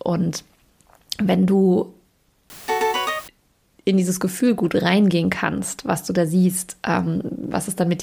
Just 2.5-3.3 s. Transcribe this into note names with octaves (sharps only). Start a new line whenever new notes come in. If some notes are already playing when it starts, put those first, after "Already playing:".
F#4 A4 A5
A4 A5
B4 C#5 B5
D#5 D#6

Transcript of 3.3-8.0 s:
in dieses Gefühl gut reingehen kannst, was du da siehst, ähm, was es dann mit